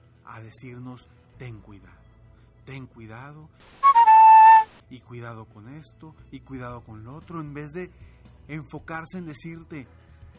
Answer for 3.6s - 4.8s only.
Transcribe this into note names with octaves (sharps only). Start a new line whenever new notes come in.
C#6
A#5
A5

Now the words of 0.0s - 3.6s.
a decirnos, ten cuidado, ten cuidado